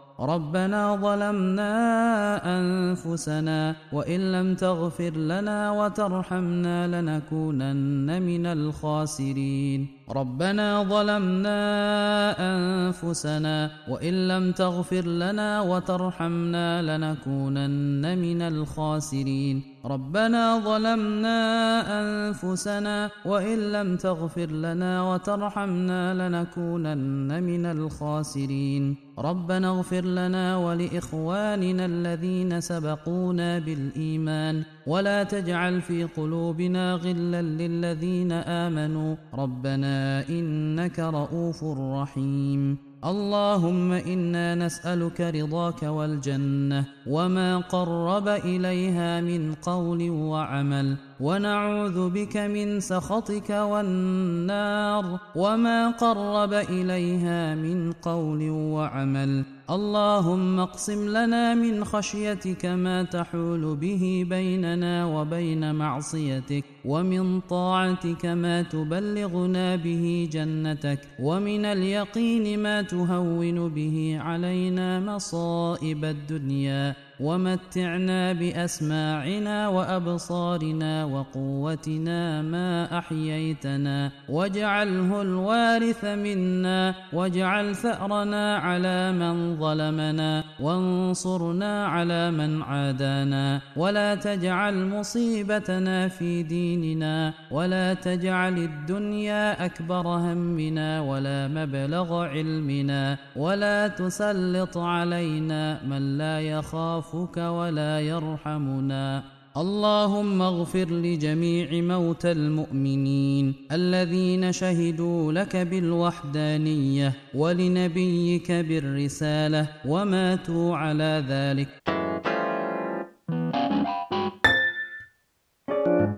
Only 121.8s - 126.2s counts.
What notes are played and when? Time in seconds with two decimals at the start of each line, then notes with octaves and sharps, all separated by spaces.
121.88 F#2 A2 E3 G#3
122.25 E3 F3 G3 A3 C#4 F4
123.28 E3 B3
123.53 B3 C#4 D5 F5 F#5 G#5
123.70 F2 G#3 B3 C#4 D4 G#5
123.84 F5 G5 A#5 B5
124.11 G2 G#3 F#4 G5 B5
124.44 A6
125.68 C#4 G#4 D5
125.86 F3 D4
125.99 G#2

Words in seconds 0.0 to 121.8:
ربنا ظلمنا أنفسنا وإن لم تغفر لنا وترحمنا لنكونن من الخاسرين. ربنا ظلمنا أنفسنا وإن لم تغفر لنا وترحمنا لنكونن من الخاسرين. ربنا ظلمنا أنفسنا وإن لم تغفر لنا وترحمنا لنكونن من الخاسرين. ربنا اغفر لنا ولإخواننا الذين سبقونا بالإيمان ولا تجعل في قلوبنا غلا للذين آمنوا. ربنا إنك رءوف رحيم. اللهم إنا نسألك رضاك والجنة وما قرب إليها من قول وعمل. ونعوذ بك من سخطك والنار وما قرب إليها من قول وعمل. اللهم اقسم لنا من خشيتك ما تحول به بيننا وبين معصيتك ومن طاعتك ما تبلغنا به جنتك ومن اليقين ما تهون به علينا مصائب الدنيا. ومتعنا بأسماعنا وأبصارنا وقوتنا ما أحييتنا واجعله الوارث منا واجعل ثأرنا على من ظلمنا وانصرنا على من عادانا ولا تجعل مصيبتنا في ديننا ولا تجعل الدنيا أكبر همنا ولا مبلغ علمنا ولا تسلط علينا من لا يخافك ولا يرحمنا. اللهم اغفر لجميع موتى المؤمنين الذين شهدوا لك بالوحدانية ولنبيك بالرسالة وماتوا على ذلك.